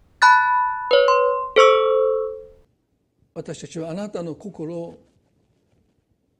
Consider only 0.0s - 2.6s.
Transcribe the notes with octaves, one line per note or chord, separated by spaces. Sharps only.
A5 B5 F#6 A6
B4 C#5
C6
A4 C5 C#6 E6